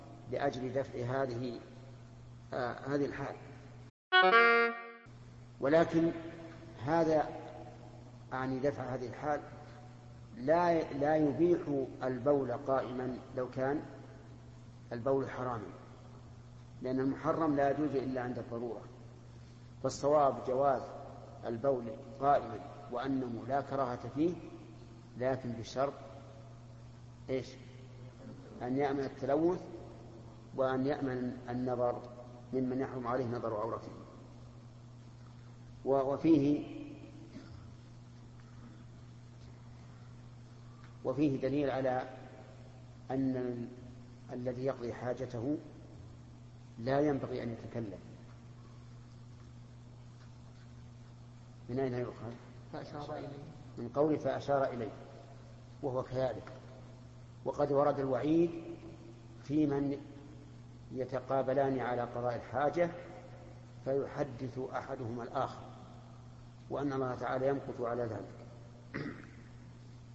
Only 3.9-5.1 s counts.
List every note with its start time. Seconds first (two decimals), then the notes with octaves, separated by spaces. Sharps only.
4.13 F#4
4.22 F#3
4.32 A#3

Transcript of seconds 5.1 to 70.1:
ولكن هذا أعني دفع هذه الحال لا لا يبيح البول قائما لو كان البول حراما لأن المحرم لا يجوز إلا عند الضرورة فالصواب جواز البول قائما وأنه لا كراهة فيه لكن بشرط إيش؟ أن يأمن التلوث وأن يأمن النظر ممن يحرم عليه نظر عورته وفيه وفيه دليل على أن الذي يقضي حاجته لا ينبغي أن يتكلم. من أين يؤخذ؟ فأشار إليه. من قول فأشار إليه وهو كذلك. وقد ورد الوعيد في من يتقابلان على قضاء الحاجة فيحدث أحدهما الآخر وأن الله تعالى يمقت على ذلك.